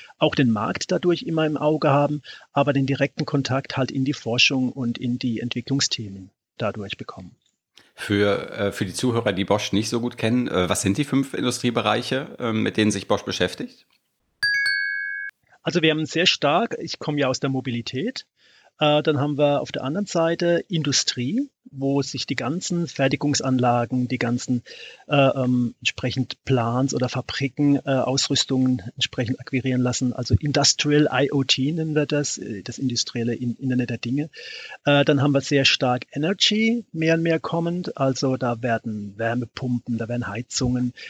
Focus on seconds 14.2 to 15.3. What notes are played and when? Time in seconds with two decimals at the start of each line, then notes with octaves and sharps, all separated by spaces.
14.43 G#6
14.54 C#7
14.66 G6